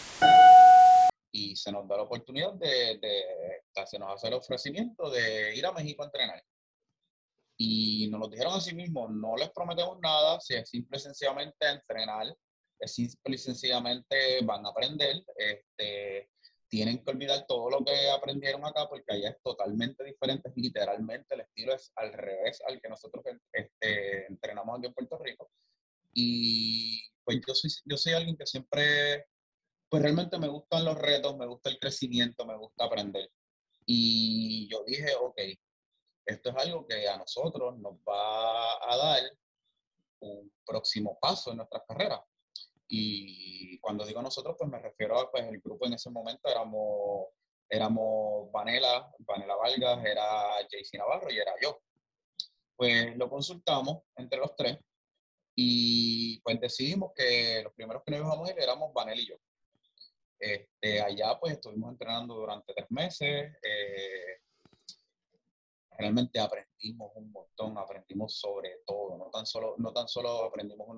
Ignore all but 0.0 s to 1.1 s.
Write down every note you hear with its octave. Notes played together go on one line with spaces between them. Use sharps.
F#5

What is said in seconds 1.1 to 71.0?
Y se nos da la oportunidad de, de se nos hace el ofrecimiento de ir a México a entrenar. Y nos lo dijeron a sí mismos, no les prometemos nada, si es simple y sencillamente entrenar, es simple y sencillamente van a aprender, este, tienen que olvidar todo lo que aprendieron acá porque allá es totalmente diferente, literalmente el estilo es al revés al que nosotros este, entrenamos aquí en Puerto Rico. Y pues yo soy, yo soy alguien que siempre, pues realmente me gustan los retos, me gusta el crecimiento, me gusta aprender. Y yo dije, ok, esto es algo que a nosotros nos va a dar un próximo paso en nuestras carreras. Y cuando digo nosotros, pues me refiero a, pues el grupo en ese momento éramos, éramos Vanela, Vanela Vargas, era JC Navarro y era yo. Pues lo consultamos entre los tres y pues decidimos que los primeros que nos íbamos a ir éramos Vanel y yo. Este, allá pues estuvimos entrenando durante tres meses. Eh, realmente aprendimos un montón, aprendimos sobre todo, no tan, solo, no tan solo aprendimos un